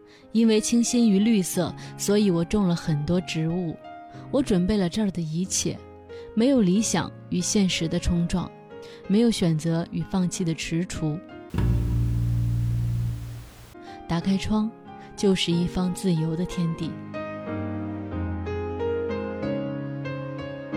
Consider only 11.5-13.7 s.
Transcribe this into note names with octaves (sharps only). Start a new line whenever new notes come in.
D#1 A#1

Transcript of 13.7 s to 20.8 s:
打开窗，就是一方自由的天地。